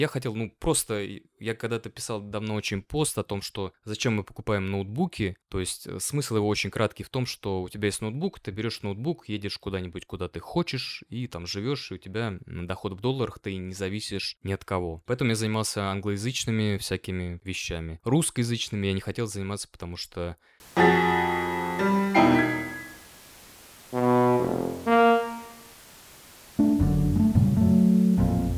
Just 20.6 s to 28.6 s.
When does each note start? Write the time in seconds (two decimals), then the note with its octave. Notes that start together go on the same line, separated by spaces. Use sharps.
20.77 F2 F3 F#4 G#4 A6 B6
21.79 G3
22.15 E1 B2 D#4 E4 G5 C7
22.35 G#6 B6
23.94 B2
24.39 F1
24.87 A#3
26.59 A3 D4
26.78 F#1 F#2 B2 D3
27.16 G#3 A3
27.35 F#2 A#2 C#3 G3
27.57 F#3 A3
28.18 A1 F2 A#2